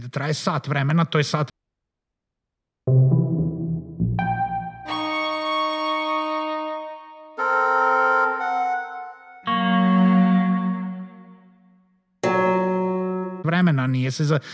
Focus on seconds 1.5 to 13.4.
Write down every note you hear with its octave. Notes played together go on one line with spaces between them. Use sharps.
C3
E3
E2
A#1
G5
D#4 C#6
C4 A4 A#4
F#5
F#3 A#3 C#6
F#3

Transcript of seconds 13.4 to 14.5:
vremena, nije se za